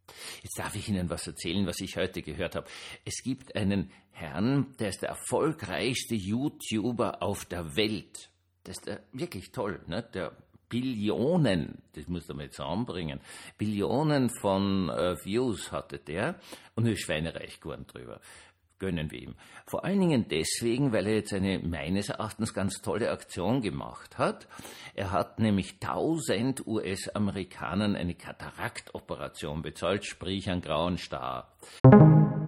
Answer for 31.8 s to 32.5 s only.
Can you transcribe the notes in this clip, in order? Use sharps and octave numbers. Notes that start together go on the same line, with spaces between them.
C3
G#3
D#3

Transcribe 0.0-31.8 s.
Jetzt darf ich Ihnen was erzählen, was ich heute gehört habe. Es gibt einen Herrn, der ist der erfolgreichste YouTuber auf der Welt. Das ist der, wirklich toll, ne? Der Billionen, das muss man jetzt anbringen, Billionen von äh, Views hatte der und ist schweinereich geworden drüber gönnen wir ihm. Vor allen Dingen deswegen, weil er jetzt eine meines Erachtens ganz tolle Aktion gemacht hat. Er hat nämlich 1000 US-Amerikanern eine Kataraktoperation bezahlt, sprich einen grauen Star.